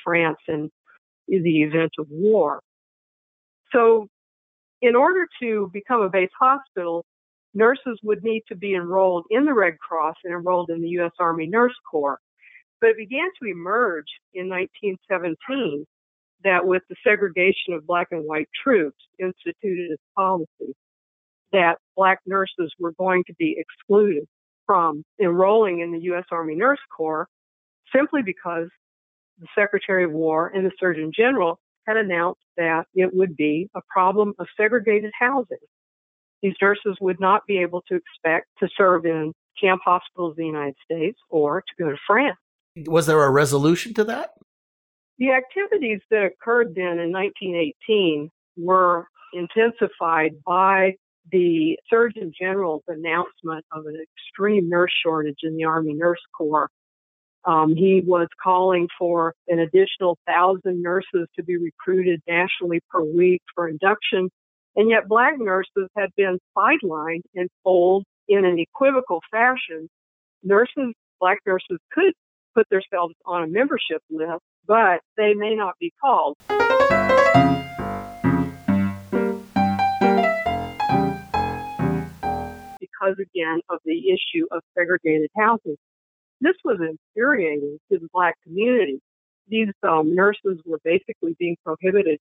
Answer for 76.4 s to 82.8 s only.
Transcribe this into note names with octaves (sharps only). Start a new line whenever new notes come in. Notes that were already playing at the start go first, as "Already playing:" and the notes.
G#4
A#4
C5
C#5
G1 E5
C5
C#5
E5
F2 C#3 F5
G1
F2 C#3
G2
G3 A#3
G2 G5
G5
G3 A#3 G5
F5
E5
F1 F5
G#5
E2 C#3 G3 G5
F1 G#5
E2 C#3 G3
E1 G5